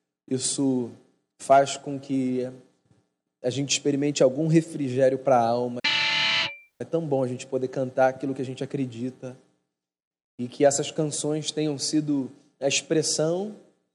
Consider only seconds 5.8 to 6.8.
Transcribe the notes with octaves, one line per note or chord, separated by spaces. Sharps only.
D4 E4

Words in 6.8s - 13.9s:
É tão bom a gente poder cantar aquilo que a gente acredita e que essas canções tenham sido a expressão